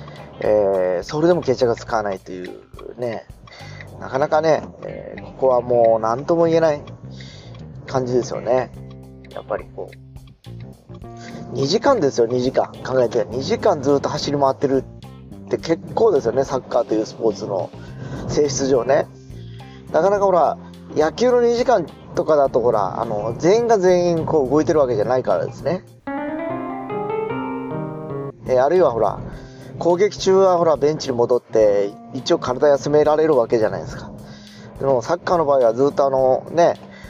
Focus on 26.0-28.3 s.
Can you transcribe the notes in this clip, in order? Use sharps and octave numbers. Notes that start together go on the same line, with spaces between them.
C#4
D4
D#4
E4
C3 F4
G4
D#3 G3 G#4
A4
C3 A#4
D#3 G3
C#3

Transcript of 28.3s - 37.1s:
えーあるいはほら、攻撃中はほら、ベンチに戻って、一応体休められるわけじゃないですか。でも、サッカーの場合はずっとあの、ね、